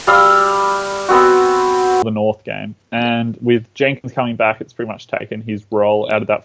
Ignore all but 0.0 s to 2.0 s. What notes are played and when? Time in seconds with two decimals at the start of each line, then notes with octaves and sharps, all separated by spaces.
0.07 G3 F5 E6
1.08 B3 C4 F#4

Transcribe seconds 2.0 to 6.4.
the North game, and with Jenkins coming back, it's pretty much taken his role out of that